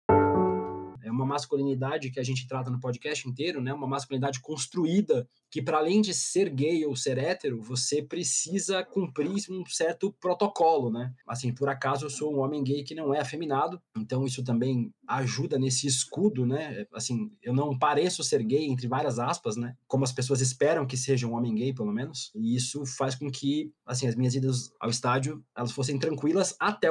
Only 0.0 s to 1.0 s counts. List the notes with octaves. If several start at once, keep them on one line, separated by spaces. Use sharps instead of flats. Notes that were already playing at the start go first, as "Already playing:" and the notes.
G2 A4
F#3